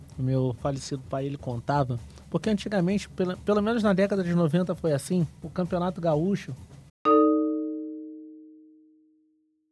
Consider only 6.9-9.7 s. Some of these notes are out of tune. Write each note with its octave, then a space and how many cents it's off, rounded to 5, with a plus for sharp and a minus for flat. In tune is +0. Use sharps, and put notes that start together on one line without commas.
D#4 +0 A4 +20 D5 +0